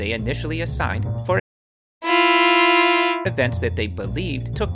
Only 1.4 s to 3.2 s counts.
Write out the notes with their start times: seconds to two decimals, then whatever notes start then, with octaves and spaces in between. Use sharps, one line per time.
2.05 E4 F4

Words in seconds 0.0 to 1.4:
they initially assigned for